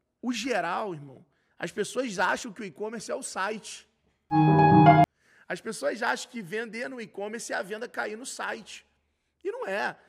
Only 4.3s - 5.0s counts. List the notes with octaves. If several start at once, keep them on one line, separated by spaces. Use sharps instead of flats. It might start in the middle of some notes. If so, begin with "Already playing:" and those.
Already playing: D#3 G#5
G2
G#5
D#3
F5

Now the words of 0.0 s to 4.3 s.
o geral, irmão, as pessoas acham que o e-commerce é o site.